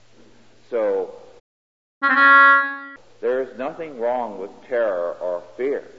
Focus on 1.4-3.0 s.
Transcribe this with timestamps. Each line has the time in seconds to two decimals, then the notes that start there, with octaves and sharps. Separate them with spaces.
2.03 C#4
2.09 C4
2.16 C#4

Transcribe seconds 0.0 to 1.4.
So,